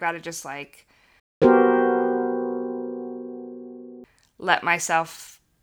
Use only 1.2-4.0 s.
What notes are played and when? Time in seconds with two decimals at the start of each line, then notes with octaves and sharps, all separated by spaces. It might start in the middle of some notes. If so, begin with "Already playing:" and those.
1.42 B3 F#4 G4 A#4 C5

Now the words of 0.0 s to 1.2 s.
got to just like